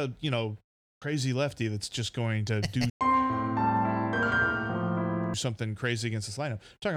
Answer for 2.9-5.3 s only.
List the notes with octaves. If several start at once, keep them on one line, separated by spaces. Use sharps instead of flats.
C4 C6
A2
G3 A5
E4
A#3 G6
F6
G6
A2
F3
E4